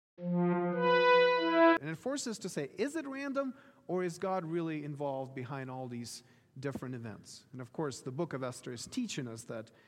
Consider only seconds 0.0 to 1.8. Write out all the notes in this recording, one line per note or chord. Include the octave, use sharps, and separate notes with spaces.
F3
B4
E4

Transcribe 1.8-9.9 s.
And it forces us to say, is it random or is God really involved behind all these different events? And of course, the book of Esther is teaching us that